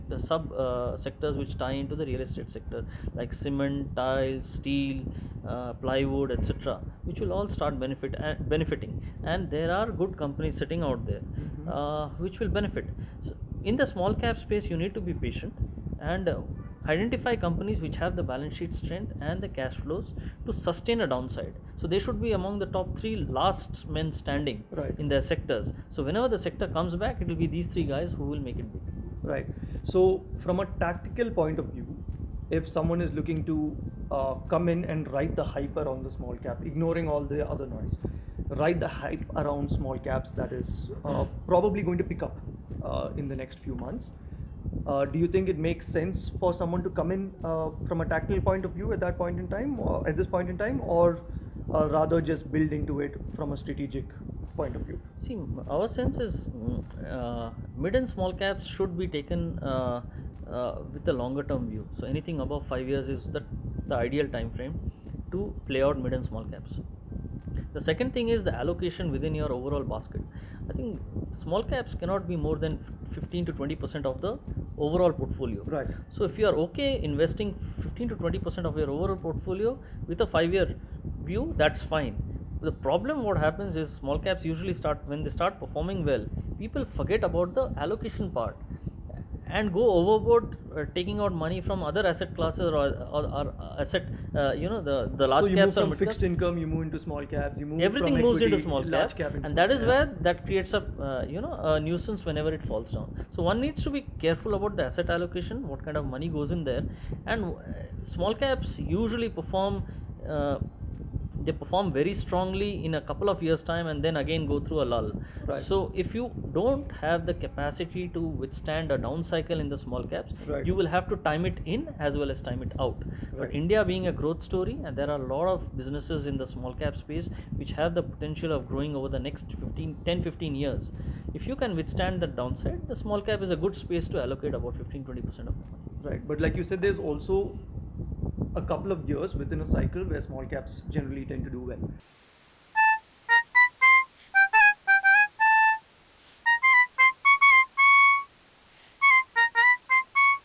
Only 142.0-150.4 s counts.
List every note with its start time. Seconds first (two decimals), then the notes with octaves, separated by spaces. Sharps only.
142.76 A5
143.30 A#5
143.56 B5
143.82 C6
144.35 G5
144.54 A5
144.61 G#5
144.88 G5
145.04 G5
145.15 G#5
145.40 A5
146.46 A#5
146.63 C6
146.73 B5
146.99 C6
147.25 C#6
147.41 C#6
147.52 C6
147.78 C#6
149.03 C#6
149.11 C6
149.37 A#5
149.56 A#5
149.64 B5
149.91 C6
150.16 C#6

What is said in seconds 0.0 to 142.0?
sub uh, sectors which tie into the real estate sector like cement tiles steel uh, plywood etc which will all start benefit uh, benefiting and there are good companies sitting out there Mhm. uh, which will benefit so in the small cap space you need to be patient and uh, identify companies which have the balance sheet strength and the cash flows to sustain a downside so they should be among the top three last men standing Right. in their sectors so whenever the sector comes back it will be these three guys who will make it big Right. So, from a tactical point of view, if someone is looking to uh, come in and ride the hype around the small cap, ignoring all the other noise, ride the hype around small caps that is uh, probably going to pick up uh, in the next few months. Uh, do you think it makes sense for someone to come in uh, from a tactical point of view at that point in time, or at this point in time, or uh, rather just build into it from a strategic point of view? See, our sense is uh, mid and small caps should be taken uh, uh, with a longer term view. So anything above five years is the, the ideal time frame to play out mid and small caps. The second thing is the allocation within your overall basket. I think small caps cannot be more than 15 to 20 percent of the overall portfolio. Right. So if you are okay investing 15 to 20 percent of your overall portfolio with a five year view, that's fine. The problem what happens is small caps usually start when they start performing well, people forget about the allocation part and go overboard uh, taking out money from other asset classes or, or, or asset uh, you know the the large so you caps move from mid fixed income, you move into small caps, you move everything moves into small caps. cap, and that is cap. where that creates a uh, you know a nuisance whenever it falls down. So one needs to be careful about the asset allocation what kind of money goes in there. And uh, small caps usually perform uh, they perform very strongly in a couple of years time and then again go through a lull. Right. so if you don't have the capacity to withstand a down cycle in the small caps Right. you will have to time it in as well as time it out. But india being a growth story and there are a lot of businesses in the small cap space which have the potential of growing over the next 15 10 15 years. If you can withstand the downside the small cap is a good space to allocate about 15 20% of the money. Right, but like you said, there's also a couple of years within a cycle where small caps generally tend to do well.